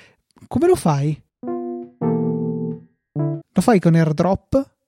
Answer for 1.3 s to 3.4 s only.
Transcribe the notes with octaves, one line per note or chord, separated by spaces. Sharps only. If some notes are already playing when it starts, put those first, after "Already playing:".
B3 F4
B2 E3 A#3 B3 G4 A4
D3 E4